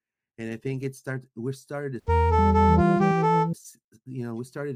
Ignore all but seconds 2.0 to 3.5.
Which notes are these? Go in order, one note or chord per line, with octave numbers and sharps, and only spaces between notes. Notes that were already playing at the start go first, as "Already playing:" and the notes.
E2 A#4
A4
G3
A4
E3
F4
E3 G4
A4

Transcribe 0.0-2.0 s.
and I think it starts. We're started